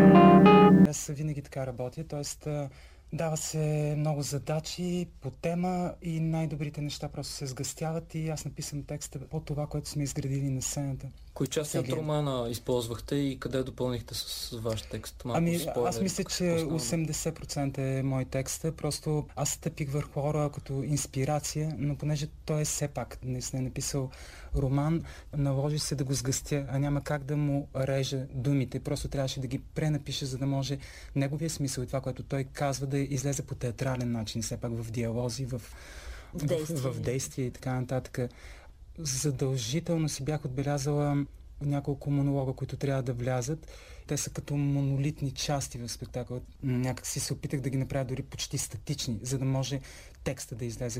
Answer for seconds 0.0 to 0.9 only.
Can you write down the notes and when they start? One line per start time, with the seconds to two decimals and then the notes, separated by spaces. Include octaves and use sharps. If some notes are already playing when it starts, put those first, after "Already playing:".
Already playing: F#2 D#3 G3
0.15 F4
0.46 G#4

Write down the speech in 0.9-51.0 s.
аз винаги така работя, т.е. Дава се много задачи по тема и най-добрите неща просто се сгъстяват и аз написам текста по това, което сме изградили на сцената. Кои части от романа използвахте и къде допълнихте с ваш текст? Малко Ами, спойлери, аз мисля, че става? 80% е мой текст. Просто аз стъпих върху Орла като инспирация, но понеже той е все пак наистина е написал роман, наложи се да го сгъстя, а няма как да му реже думите. Просто трябваше да ги пренапиша, за да може неговия смисъл и това, което той казва, да излезе по театрален начин, все пак в диалози, в, В действие. в, в действие и така нататък. Задължително си бях отбелязала няколко монолога, които трябва да влязат. Те са като монолитни части в спектакъл. Някак си се опитах да ги направя дори почти статични, за да може текста да излезе